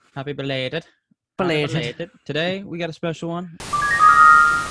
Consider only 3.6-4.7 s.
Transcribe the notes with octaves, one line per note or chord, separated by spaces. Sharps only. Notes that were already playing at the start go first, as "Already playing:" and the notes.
D6
G#6
A#6
D#6
F6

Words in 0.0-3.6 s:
happy belated. Happy Belated. Today we got a special one.